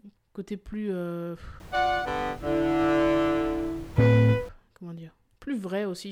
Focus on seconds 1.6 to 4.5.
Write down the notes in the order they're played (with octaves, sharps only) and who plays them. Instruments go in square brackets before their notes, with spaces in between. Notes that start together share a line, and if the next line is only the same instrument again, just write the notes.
[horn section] F4 D5 F#5
D3 G3 B3
[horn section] D3 [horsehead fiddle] E4
[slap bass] A2 C4 [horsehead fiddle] B4